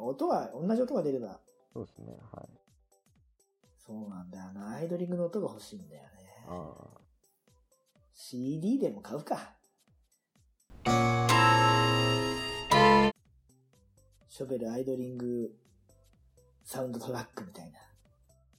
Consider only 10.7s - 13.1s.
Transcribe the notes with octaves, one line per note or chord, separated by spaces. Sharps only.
A#2 C#4 F#5
C4 E4 G#4 A5 A#5
C#2 F4 A4 F5 B5